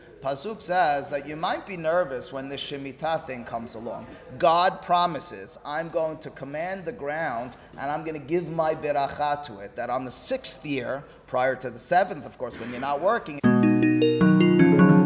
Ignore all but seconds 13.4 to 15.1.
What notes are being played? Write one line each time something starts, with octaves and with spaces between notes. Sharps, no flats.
B2 G#3
D#4
D#4
A#4
D#3 F#3
F4
F3 C#4
C#3
D#3 F#3
F3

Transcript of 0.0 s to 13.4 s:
Pasuk says that you might be nervous when the Shemitah thing comes along. God promises, I'm going to command the ground and I'm going to give my beracha to it. That on the sixth year, prior to the seventh, of course, when you're not working